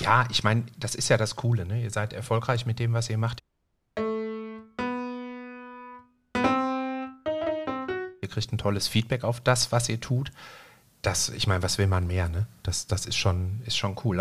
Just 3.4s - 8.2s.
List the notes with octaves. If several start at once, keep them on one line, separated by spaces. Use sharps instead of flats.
A3
B3
B3
C4
D#4
E4
D#4
C4
F#4